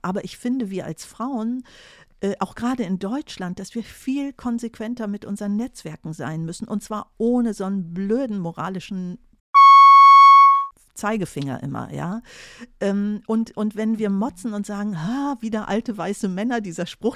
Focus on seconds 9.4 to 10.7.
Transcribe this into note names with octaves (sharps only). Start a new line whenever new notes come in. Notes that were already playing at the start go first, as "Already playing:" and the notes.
C#6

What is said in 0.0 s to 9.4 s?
Aber ich finde, wir als Frauen, äh, auch gerade in Deutschland, dass wir viel konsequenter mit unseren Netzwerken sein müssen. Und zwar ohne so einen blöden moralischen